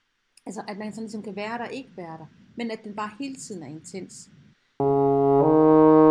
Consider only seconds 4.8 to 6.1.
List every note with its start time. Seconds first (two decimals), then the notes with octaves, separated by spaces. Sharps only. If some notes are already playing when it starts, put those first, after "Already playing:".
Already playing: C#3
5.42 D#3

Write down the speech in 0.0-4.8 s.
Altså at man sådan ligesom kan være der og ikke være der, men at den bare hele tiden er intens.